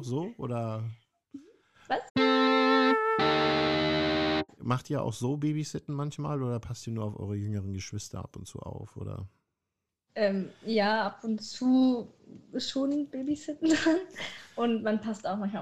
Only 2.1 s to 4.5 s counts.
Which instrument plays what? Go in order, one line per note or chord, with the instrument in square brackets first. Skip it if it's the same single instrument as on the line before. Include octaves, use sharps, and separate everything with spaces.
[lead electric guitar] C4 [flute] A4
[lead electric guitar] D#4 G4